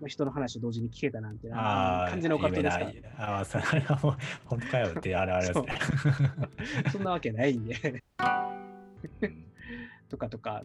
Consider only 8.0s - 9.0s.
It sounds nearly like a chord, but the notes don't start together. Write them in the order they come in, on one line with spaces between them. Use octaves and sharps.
F#4 B3 G3